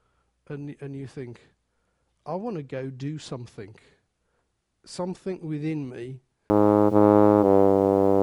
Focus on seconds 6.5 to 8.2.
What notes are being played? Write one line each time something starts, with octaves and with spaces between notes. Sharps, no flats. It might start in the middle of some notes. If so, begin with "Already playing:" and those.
Already playing: G#2
G#2
G2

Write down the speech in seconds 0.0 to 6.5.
And, and you think, I want to go do something. Something within me